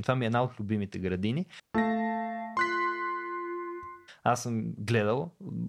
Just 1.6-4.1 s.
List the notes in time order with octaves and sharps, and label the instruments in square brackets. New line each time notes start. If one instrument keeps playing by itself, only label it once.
[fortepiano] A3 [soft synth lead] F5 [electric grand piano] A5 A#6
[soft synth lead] F4 [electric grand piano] C6 F#6 B6